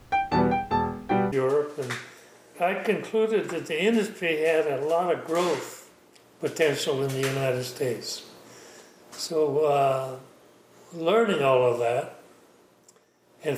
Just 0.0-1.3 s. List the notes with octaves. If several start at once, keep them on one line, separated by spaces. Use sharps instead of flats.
G5
E2 B2 G3 B3 A5
G5
E1 A5
B2 G3 B3 G5